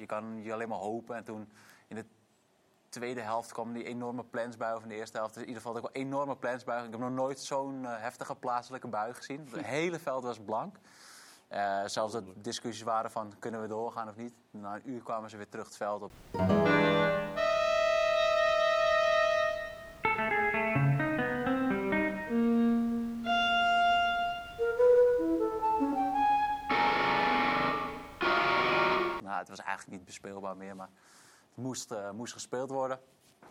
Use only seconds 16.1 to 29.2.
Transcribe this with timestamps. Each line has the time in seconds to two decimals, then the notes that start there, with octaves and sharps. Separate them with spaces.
16.34 F#2 A#4
16.49 E3 G#3 D5
16.66 G2 D4
17.37 D#5 E5
20.05 A4
20.18 A3
20.31 G#4
20.54 A3
20.75 C#3
21.00 D#4
21.19 B3
21.46 C4
21.70 G3
21.92 D#4
22.28 A#3
23.26 F5
24.59 A#4
24.77 B4
24.96 B4
25.18 E4
25.39 A4
25.61 A5
25.80 C#4
25.95 G5
26.13 G#5
26.71 C#4 A4 A#4
28.22 F4 F#4 A#4 B4 D#5 F5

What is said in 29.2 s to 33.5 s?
Nou, het was eigenlijk niet bespeelbaar meer, maar het moest, eh, moest gespeeld worden.